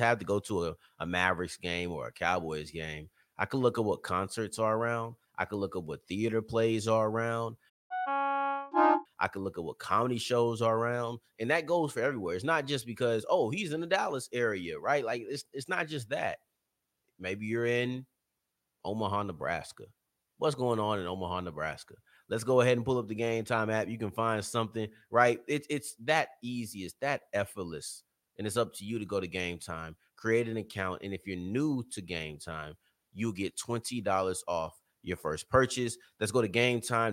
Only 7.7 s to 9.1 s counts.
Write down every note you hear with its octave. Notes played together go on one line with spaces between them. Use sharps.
F#5
C#4
D4 D#4 F4 G#5